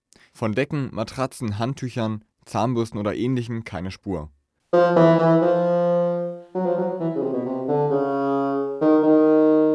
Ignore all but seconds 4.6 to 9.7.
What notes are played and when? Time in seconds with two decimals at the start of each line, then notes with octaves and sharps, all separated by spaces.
4.73 F3
4.96 E3
5.18 E3
5.42 F3
6.55 F#3
6.66 F3
6.78 F#3
7.00 E3
7.15 C#3
7.23 C3
7.34 B2
7.46 C3
7.68 D3
7.90 C#3
8.81 D#3
9.03 D#3